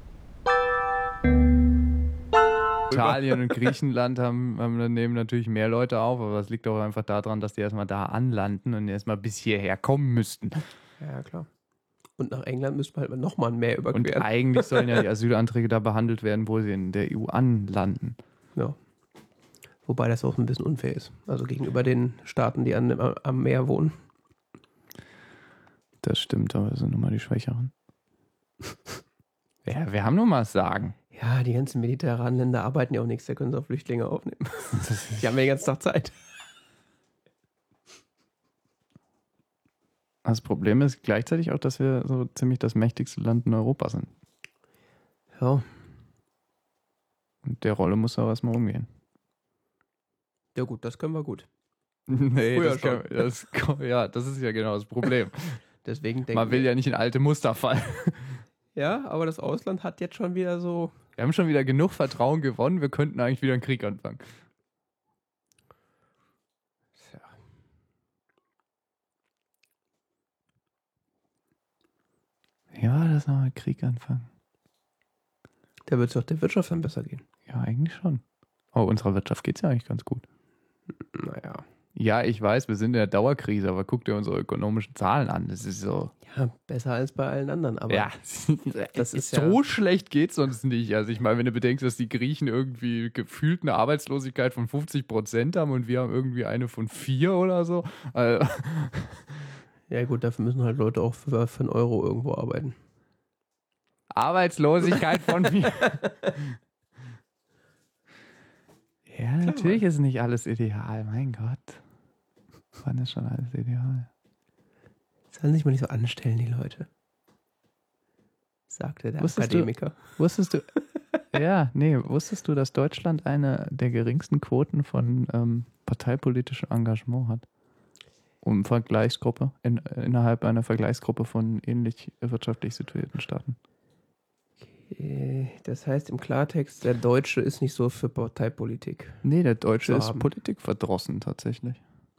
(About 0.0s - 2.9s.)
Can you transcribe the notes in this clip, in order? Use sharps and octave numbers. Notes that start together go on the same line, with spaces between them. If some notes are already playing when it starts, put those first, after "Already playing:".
B4 G5 D6 E6 A6
D2 B3
A4 F5 A5 C6 E6 F#6